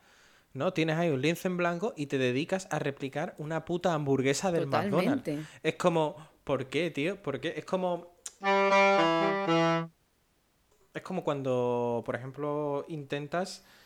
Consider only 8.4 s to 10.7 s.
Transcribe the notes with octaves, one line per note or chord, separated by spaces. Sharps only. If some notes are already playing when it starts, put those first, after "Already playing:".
G3
G3
E3
G3
E3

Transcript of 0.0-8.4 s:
¿No? Tienes ahí un lienzo en blanco y te dedicas a replicar una puta hamburguesa del McDonald's. Es como, ¿por qué, tío? ¿Por qué? Es como,